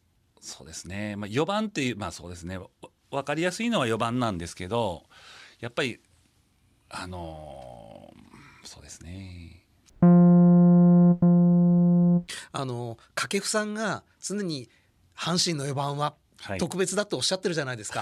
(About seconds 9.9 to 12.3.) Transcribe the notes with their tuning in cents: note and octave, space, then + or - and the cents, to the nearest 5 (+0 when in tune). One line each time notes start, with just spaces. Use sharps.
F3 +5
F3 +0